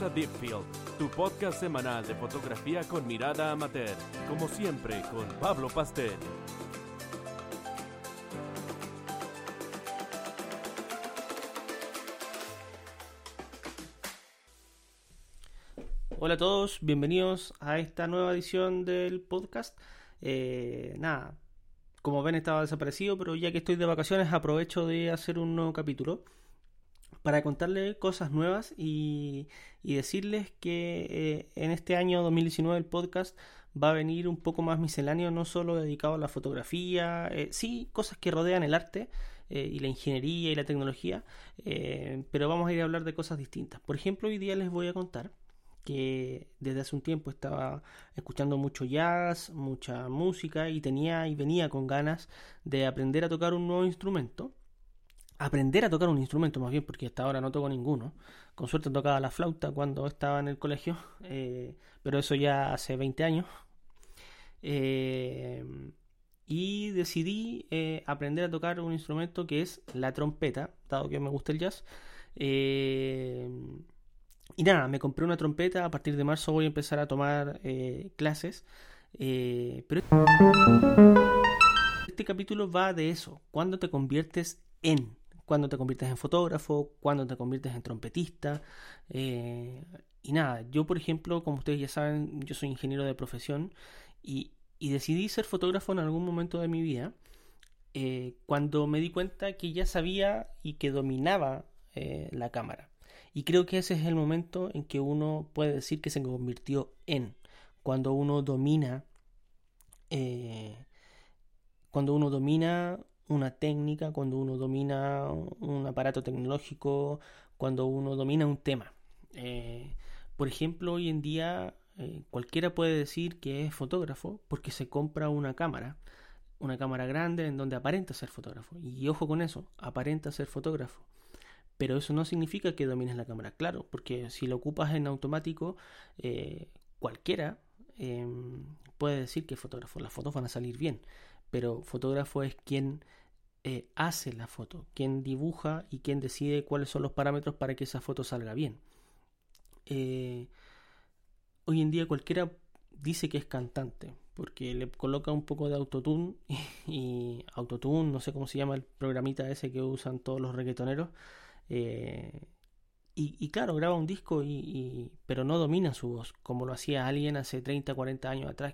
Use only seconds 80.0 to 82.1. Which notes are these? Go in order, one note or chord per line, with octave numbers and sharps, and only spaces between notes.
D#3
A5
G3
E6
A#2
C#4
G#3
B4
A#5
E6
G6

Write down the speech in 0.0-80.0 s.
a Deepfield, tu podcast semanal de fotografía con mirada amateur, como siempre con Pablo Pastel. Hola a todos, bienvenidos a esta nueva edición del podcast. Eh, nada, como ven estaba desaparecido, pero ya que estoy de vacaciones aprovecho de hacer un nuevo capítulo para contarles cosas nuevas y, decirles que eh, en este año 2019 el podcast va a venir un poco más misceláneo, no solo dedicado a la fotografía, eh, sí, cosas que rodean el arte eh, y la ingeniería y la tecnología, pero vamos a ir a hablar de cosas distintas. Por ejemplo, hoy día les voy a contar que desde hace un tiempo estaba escuchando mucho jazz, mucha música y tenía y venía con ganas de aprender a tocar un nuevo instrumento aprender a tocar un instrumento más bien, porque hasta ahora no toco ninguno. Con suerte tocaba la flauta cuando estaba en el colegio, eh, pero eso ya hace 20 años. Eh, y decidí eh, aprender a tocar un instrumento que es la trompeta, dado que me gusta el jazz. y nada, me compré una trompeta, a partir de marzo voy a empezar a tomar clases. pero